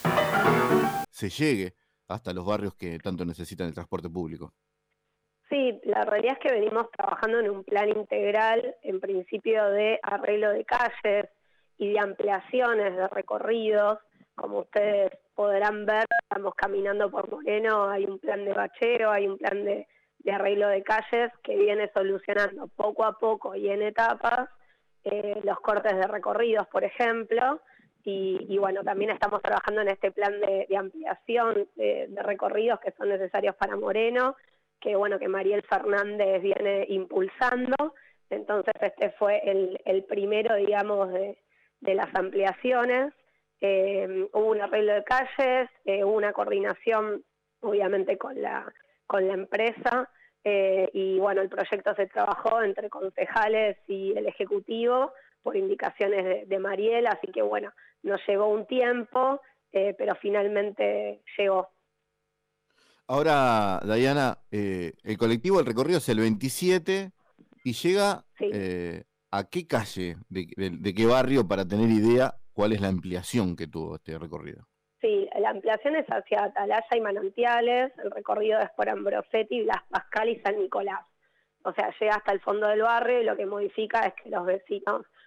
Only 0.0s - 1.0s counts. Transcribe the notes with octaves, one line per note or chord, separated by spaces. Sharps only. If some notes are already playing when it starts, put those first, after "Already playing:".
A1 F2 B2
D#2 D5 D#5 B6 F#7
A1 D2 G#3 G5 F6
B2 E3 A#3 G#4 A4
D3 F#3 A3 A#3 F#4
G5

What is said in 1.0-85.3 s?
se llegue hasta los barrios que tanto necesitan el transporte público? Sí, la realidad es que venimos trabajando en un plan integral, en principio de arreglo de calles y de ampliaciones de recorridos. Como ustedes podrán ver, estamos caminando por Moreno, hay un plan de bacheo, hay un plan de de arreglo de calles que viene solucionando poco a poco y en etapas eh, los cortes de recorridos, por ejemplo, y, bueno, también estamos trabajando en este plan de, ampliación de, recorridos que son necesarios para Moreno, que bueno, que Mariel Fernández viene impulsando, entonces este fue el, primero, digamos, de, las ampliaciones. Eh, hubo un arreglo de calles, eh, hubo una coordinación, obviamente, con la, con la empresa, eh, y bueno, el proyecto se trabajó entre concejales y el Ejecutivo por indicaciones de, Mariel, así que bueno, nos llevó un tiempo, eh, pero finalmente llegó. Ahora, Dayana, eh, el colectivo, el recorrido es el 27 y llega a qué calle, de qué barrio, para tener idea cuál es la ampliación que tuvo este recorrido. Sí, la ampliación es hacia Atalaya y Manantiales, el recorrido es por Ambrosetti, Las Pascal y San Nicolás. O sea, llega hasta el fondo del barrio y lo que modifica es que los vecinos